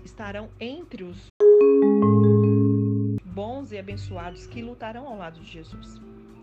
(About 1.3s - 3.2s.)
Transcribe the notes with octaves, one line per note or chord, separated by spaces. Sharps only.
G#4
C#4
G#3
A2
G#4
C#4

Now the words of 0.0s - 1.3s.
estarão entre os